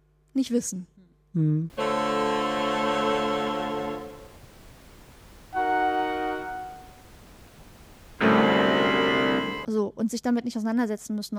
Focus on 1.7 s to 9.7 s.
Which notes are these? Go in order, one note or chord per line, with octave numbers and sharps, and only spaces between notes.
D3 A3 F4 A4 C5 C#5
D#4 F#4 A#4 F#5
C2 F#2 D3 G3 A3 C5 B5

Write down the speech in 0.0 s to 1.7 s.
nicht wissen. Mhm.